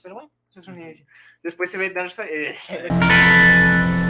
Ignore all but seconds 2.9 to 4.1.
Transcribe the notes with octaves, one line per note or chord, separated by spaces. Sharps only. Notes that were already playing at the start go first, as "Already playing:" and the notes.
Already playing: F2 C3 E3
A#4
A4 B4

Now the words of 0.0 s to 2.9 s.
pero bueno, eso es un inicio. Después se ve Darkseid, eh,